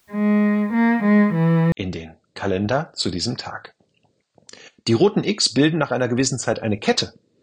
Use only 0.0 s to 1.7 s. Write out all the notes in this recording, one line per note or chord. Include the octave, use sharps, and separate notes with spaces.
G#3
A#3
G#3
E3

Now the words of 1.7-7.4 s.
in den Kalender zu diesem Tag. Die roten X bilden nach einer gewissen Zeit eine Kette